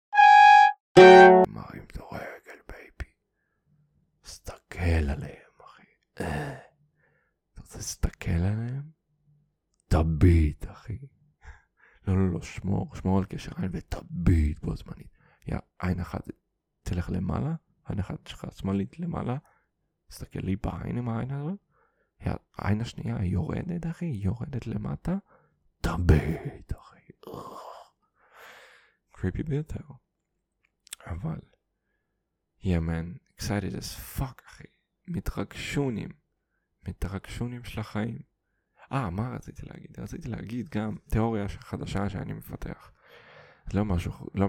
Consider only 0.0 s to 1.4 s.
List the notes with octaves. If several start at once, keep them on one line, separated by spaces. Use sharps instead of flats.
G5 G#5
F#3 A3 F#4 G5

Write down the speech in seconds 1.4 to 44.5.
מרים את הרגל, baby. תסתכל עליהם, אחי. אה. אתה רוצה להסתכל עליהם? תביט, אחי. לא, לא, לא, שמור, שמור על קשר עין ותביט בו זמנית. יא, עין אחת תלך למעלה, אחת שלך שמאלית למעלה, תסתכל לי בעין עם העין הזאת. העין השנייה יורדת, אחי, יורדת למטה. תביט, אחי. קריפי ביותר. אבל, יא מן, excited as fuck, אחי. מתרגשונים. מתרגשונים של החיים. אה, מה רציתי להגיד? רציתי להגיד גם תיאוריה חדשה שאני מפתח. לא משהו, לא